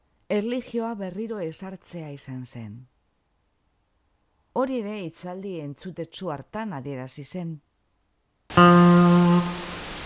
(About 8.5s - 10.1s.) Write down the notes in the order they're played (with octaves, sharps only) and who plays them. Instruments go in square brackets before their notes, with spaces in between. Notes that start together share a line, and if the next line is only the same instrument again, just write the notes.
[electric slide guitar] F3